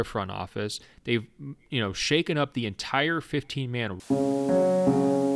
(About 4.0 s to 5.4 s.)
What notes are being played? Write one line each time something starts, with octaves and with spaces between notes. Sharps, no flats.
C#3
F#3
C#3